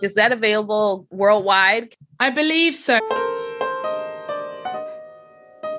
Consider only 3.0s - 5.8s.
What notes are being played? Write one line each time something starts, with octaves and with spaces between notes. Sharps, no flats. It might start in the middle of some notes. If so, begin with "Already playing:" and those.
Already playing: A4
C5
A#4
C5
D#5
D5
F#5
D#5
D#5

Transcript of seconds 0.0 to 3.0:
is that available worldwide? I believe so.